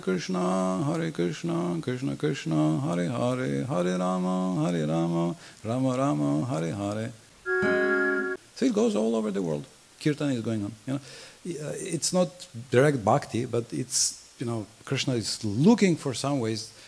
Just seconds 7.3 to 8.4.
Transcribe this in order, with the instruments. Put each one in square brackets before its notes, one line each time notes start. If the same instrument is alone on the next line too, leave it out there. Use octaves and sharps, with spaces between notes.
[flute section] F#4 F6 G#6
[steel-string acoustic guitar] G#3 C#4